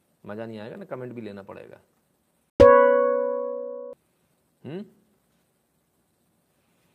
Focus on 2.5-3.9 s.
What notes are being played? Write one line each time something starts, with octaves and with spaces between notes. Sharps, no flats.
B4 C#5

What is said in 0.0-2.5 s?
मज़ा नहीं आएगा ना कमेंट भी लेना पड़ेगा।